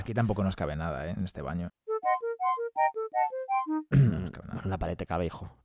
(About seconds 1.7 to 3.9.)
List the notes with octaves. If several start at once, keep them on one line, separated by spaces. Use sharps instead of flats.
A4
D#5 F#5 C6
A#4
F#5 C6
A#4
D#5 G5 A#5
A4
D#5 F#5 A5
C5
G5 C6
D#4